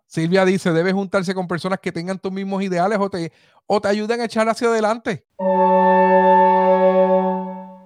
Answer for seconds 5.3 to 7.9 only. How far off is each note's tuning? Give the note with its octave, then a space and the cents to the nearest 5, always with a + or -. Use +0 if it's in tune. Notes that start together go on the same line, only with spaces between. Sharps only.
F#3 +30 C#5 +10 A5 +15